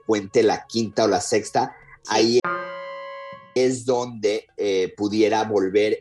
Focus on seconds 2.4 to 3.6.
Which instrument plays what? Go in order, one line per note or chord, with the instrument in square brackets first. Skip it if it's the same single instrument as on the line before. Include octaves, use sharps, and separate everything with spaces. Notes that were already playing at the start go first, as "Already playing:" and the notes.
[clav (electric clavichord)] F3 [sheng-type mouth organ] C#5 B5 C6